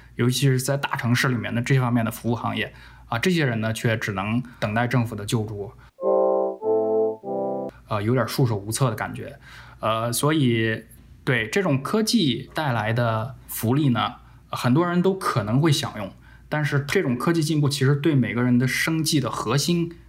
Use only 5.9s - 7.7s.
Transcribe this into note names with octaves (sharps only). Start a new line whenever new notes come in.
G3 E4 A4 C5
A2 A3 C4 A4
C3 E3 G3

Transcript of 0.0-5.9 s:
尤其是在大城市里面的这方面的服务行业啊，这些人呢却只能等待政府的救助，